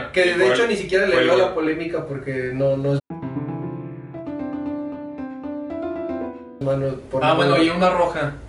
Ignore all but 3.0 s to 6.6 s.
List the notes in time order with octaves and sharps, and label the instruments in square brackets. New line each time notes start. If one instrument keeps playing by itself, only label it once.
[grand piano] E3
C3
D3
E3
F3
E4
D4
C4
D4
D4
D4
C4
D4
E4
F4
E4
C4
B3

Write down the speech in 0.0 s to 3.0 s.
Que de fue hecho el- ni siquiera le dio la polémica porque no, no es